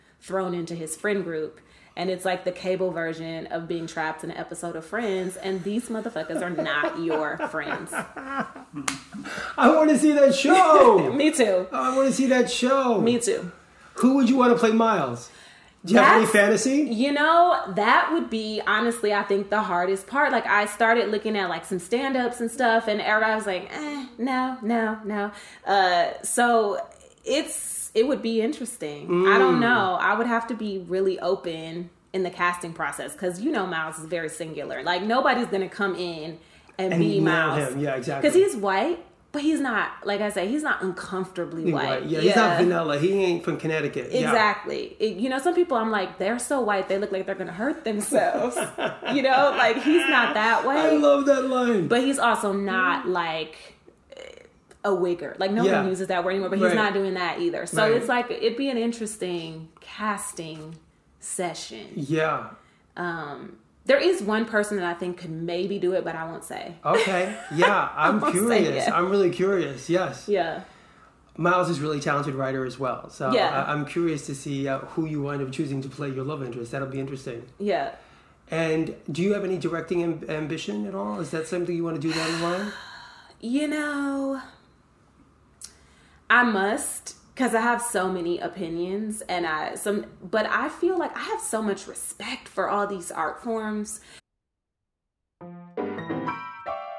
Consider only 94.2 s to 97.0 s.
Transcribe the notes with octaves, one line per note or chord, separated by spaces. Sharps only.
F3
G2 G3 G#3 A#3 B3
A2 E3 A#6
A#2 D#3 E3 G3 B3 C4
A#5 B5 C#6 E6 G6 D7
D5 E5 F5 G5 C#6 D6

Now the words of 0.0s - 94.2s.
thrown into his friend group. And it's like the cable version of being trapped in an episode of Friends. And these motherfuckers are not your friends. I want to see that show. Me too. I want to see that show. Me too. Who would you want to play Miles? Do you have any fantasy? You know, that would be honestly, I think the hardest part. Like, I started looking at like some stand ups and stuff, and everybody was like, eh, no, no, no. Uh, so it's, it would be interesting. I Mm. don't know. I would have to be really open in the casting process because you know, Miles is very singular. Like, nobody's to come in and, And be Miles. him. Yeah, exactly. Because he's white. But he's not, like I say, he's not uncomfortably white. Right. Yeah, he's not vanilla. He ain't from Connecticut. Yeah. Exactly. It- you know, some people I'm like, they're so white, they look like they're gonna hurt themselves. you know, like he's not that way. I love that line. but he's also not like a wigger. Like no Yeah. one uses that word anymore, but he's Right. not doing that either. So Right. it's like it'd be an interesting casting session. yeah. Um There is one person that I think could maybe do it, but I won't say. Okay. Yeah. I'm curious. I'm really curious. Yes. Yeah. Miles is a really talented writer as well. So Yeah. I- I'm curious to see uh, who you wind up choosing to play your love interest. That'll be interesting. Yeah. And do you have any directing am- ambition at all? Is that something you want to do down the line? You know, I must because I have so many opinions and I some but I feel like I have so much respect for all these art forms